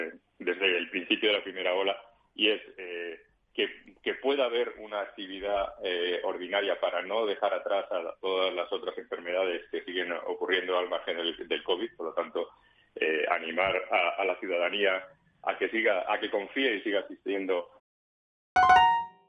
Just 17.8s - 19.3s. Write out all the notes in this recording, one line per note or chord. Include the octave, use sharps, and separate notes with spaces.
F#5
C6
F#5
A#5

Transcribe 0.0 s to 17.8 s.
desde el principio de la primera ola y es eh, que, pueda haber una actividad eh, ordinaria para no dejar atrás a todas las otras enfermedades que siguen ocurriendo al margen del, COVID, por lo tanto, animar a, a la ciudadanía a que siga, a que confíe y siga asistiendo